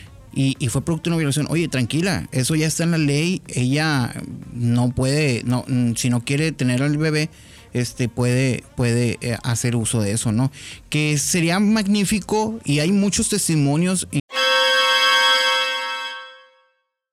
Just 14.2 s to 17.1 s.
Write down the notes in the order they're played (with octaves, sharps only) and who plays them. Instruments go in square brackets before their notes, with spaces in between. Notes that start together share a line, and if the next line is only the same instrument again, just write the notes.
[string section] C5 A#5 C#6 E6 G6 G#6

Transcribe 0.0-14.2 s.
Y, fue producto de una violación. Oye, tranquila, eso ya está en la ley. Ella no puede, no, si no quiere tener al bebé, este puede, puede eh, hacer uso de eso, ¿no? Que sería magnífico y hay muchos testimonios.